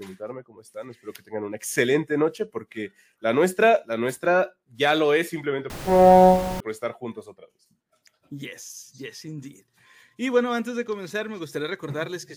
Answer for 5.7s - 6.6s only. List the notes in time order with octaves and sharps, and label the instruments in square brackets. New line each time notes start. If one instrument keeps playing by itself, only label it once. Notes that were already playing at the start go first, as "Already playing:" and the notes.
[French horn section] F#3